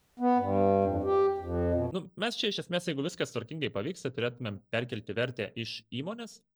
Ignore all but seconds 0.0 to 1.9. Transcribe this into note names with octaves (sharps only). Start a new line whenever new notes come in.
B3
G2
F2
G4
F2
B2